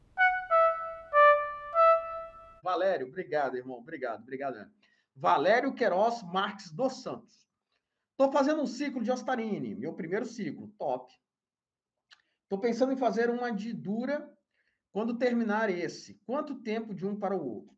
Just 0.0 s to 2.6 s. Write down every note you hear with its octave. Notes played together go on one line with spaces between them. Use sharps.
F#5
E5
D5
E5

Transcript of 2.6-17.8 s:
Valério, obrigado, irmão. Obrigado, obrigado. Valério Queiroz Marques dos Santos. Estou fazendo um ciclo de Ostarine, meu primeiro ciclo, top. Estou pensando em fazer uma de dura quando terminar esse, quanto tempo de um para o outro?